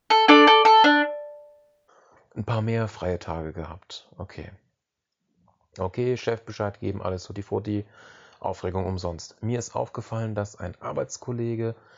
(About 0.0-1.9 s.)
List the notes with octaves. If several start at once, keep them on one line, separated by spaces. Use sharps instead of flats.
A4
D4 A4 D5
A4
A4
D4